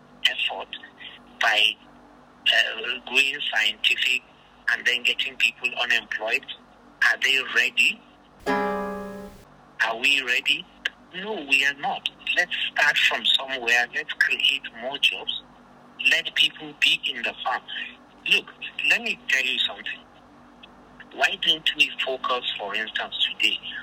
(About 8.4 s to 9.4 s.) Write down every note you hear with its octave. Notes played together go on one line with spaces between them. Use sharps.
G3 G#3 C4 G#4 D5 F5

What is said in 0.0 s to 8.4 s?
effort by uh, going scientific and then getting people unemployed? Are they ready?